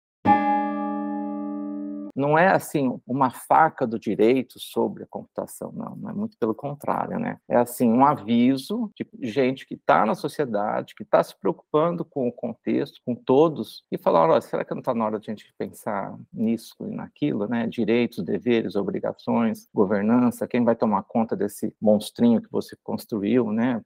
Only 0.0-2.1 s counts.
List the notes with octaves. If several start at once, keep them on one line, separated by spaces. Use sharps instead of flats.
G#3 D4 G#5